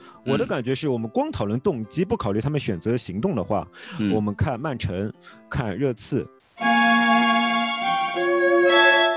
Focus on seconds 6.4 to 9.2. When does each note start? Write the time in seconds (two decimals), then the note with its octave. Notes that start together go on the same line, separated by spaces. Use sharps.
6.61 A#3 F5 G#5 C#6
7.83 G5
8.16 F4 C#5
8.69 E5 A5 G#6